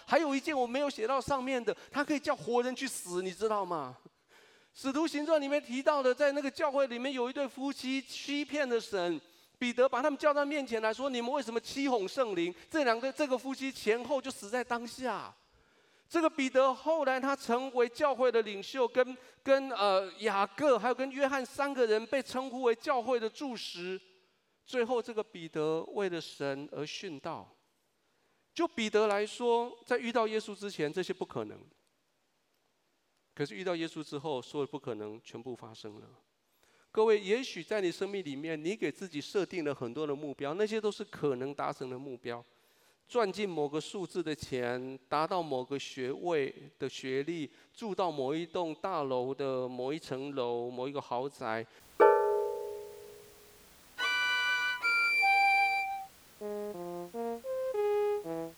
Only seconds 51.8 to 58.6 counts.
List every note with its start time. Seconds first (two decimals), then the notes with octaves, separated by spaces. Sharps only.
52.00 G#4 A#4 B4 C#5 D#5 A5
53.98 B5 D6 F#6
54.82 F6 D7
55.22 G5
56.41 G#3
56.74 F3
57.14 A#3
57.45 C5
57.74 G#4
58.25 E3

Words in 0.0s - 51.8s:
还有一件我没有写到上面的，他可以叫活人去死，你知道吗？使徒行传里面提到的，在那个教会里面有一对夫妻欺骗了神。彼得把他们叫到面前来说：“你们为什么欺哄圣灵？”这两个这个夫妻前后就死在当下。这个彼得后来他成为教会的领袖，跟跟呃雅各还有跟约翰三个人被称呼为教会的柱石。最后这个彼得为了神而殉道。就彼得来说，在遇到耶稣之前，这些不可能。可是遇到耶稣之后，所有不可能全部发生了。各位，也许在你生命里面，你给自己设定了很多的目标，那些都是可能达成的目标。赚进某个数字的钱，达到某个学位的学历，住到某一栋大楼的某一层楼、某一个豪宅，